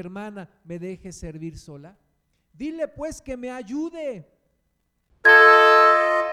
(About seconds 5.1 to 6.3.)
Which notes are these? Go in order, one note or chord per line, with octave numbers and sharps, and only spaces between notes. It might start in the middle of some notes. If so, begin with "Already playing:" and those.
F4 A4 D#5 G#6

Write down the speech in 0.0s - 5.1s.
hermana me deje servir sola? Dile pues que me ayude.